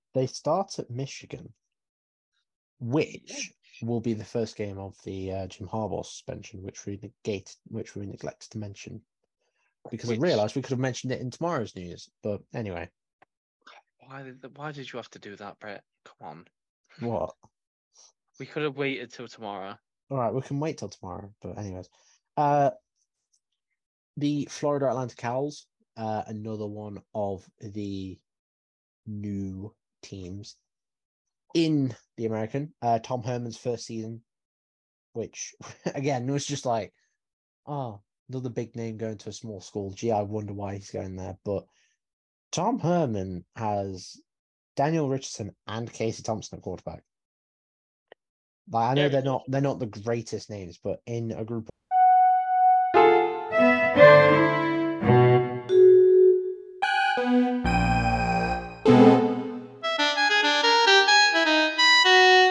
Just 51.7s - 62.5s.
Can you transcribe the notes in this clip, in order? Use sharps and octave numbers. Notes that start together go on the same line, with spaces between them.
F#5
F4 G#4 A4
B3 E5
D3 D4 C5
E4
B2
F#4 G#4
G5 G#5 F#6
B3
A#1 G5 D#7
B2 G#3 B3 C4 G#4 A4
E5
D4
G#5
G#4
D4
A#4
G4
G#5
E4
D#4
B5
F#4